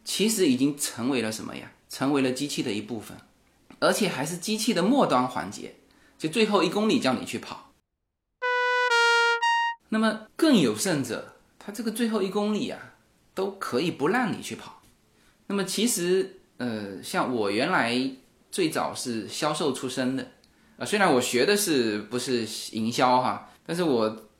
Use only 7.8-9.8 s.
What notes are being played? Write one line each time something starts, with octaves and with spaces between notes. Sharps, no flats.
B4
A#4
A#5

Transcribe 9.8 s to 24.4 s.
那么更有甚者，他这个最后一公里啊，都可以不让你去跑。那么其实，呃，像我原来最早是销售出身的，啊，虽然我学的是不是营销哈，但是我